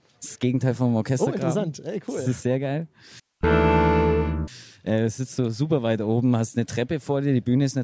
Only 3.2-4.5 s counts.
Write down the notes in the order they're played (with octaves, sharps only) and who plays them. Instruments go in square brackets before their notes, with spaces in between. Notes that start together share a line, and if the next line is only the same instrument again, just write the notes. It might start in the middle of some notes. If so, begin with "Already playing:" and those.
[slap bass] D#2 [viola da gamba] E3 A3 D4 [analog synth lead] A4